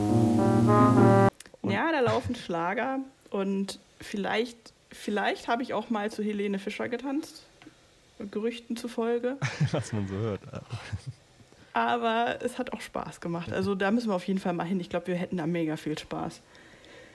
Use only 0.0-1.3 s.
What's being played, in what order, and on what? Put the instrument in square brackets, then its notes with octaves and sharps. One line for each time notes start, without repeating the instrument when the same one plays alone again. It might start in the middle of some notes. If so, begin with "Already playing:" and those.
Already playing: [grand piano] G#2
A#2
A#2
[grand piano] A#2 [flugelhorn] G3
[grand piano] A#2
[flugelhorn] G#3
[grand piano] G#2 C3
[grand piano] A#2 C#3 [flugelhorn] G3